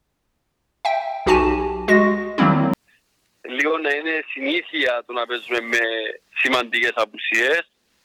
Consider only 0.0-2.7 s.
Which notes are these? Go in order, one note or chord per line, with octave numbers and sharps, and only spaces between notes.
E5 G5
B1 F#4 G4 G#5 A5 E7
G#3 F#4 A#6
D#3 F#3 G3 A#3 C4 E4